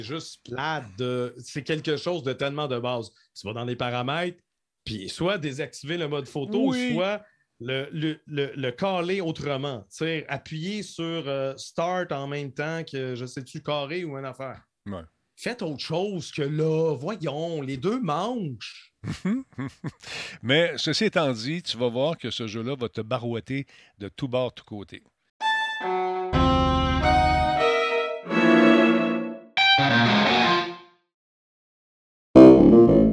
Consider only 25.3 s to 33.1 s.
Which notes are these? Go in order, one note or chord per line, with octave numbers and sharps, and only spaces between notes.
A5
F#3
F1 D2 F3 C4
D#4 F#5
A#4 D#5 E5
E3 F3 A#3 D4 C#5 E5
G5
C#3
A#2
C#3 F3 F#3 G#3 F#4 G#4
A#3 F#4 A#4 D#5 F#5 G#5
F3 F4
C2
D1
A#2
A1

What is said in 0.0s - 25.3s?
C'est juste plate. De... C'est quelque chose de tellement de base. Tu vas dans les paramètres, puis soit désactiver le mode photo, Oui. soit le, le, le, le caler autrement. Appuyer sur euh, Start en même temps que, je sais-tu, carré ou une affaire. Ouais. Faites autre chose que là. Voyons, les deux manches. Mais ceci étant dit, tu vas voir que ce jeu-là va te barouetter de tout bord, tout côté.